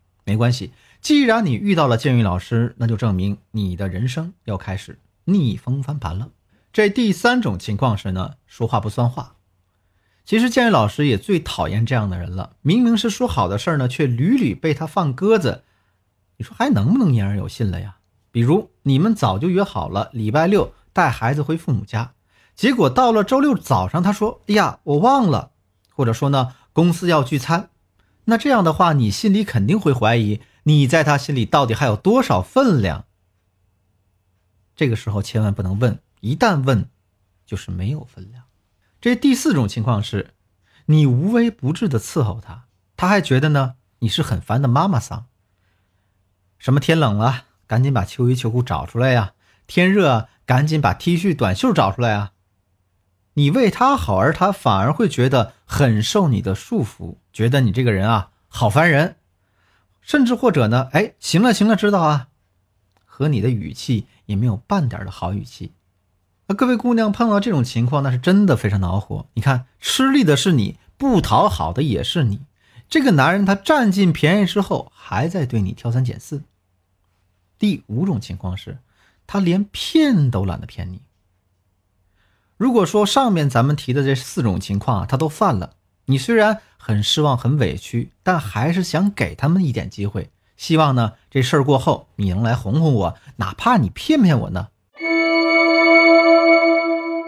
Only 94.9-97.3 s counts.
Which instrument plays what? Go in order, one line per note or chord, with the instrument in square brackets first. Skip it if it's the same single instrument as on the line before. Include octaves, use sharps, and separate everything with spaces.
[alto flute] E4 [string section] D5 C#7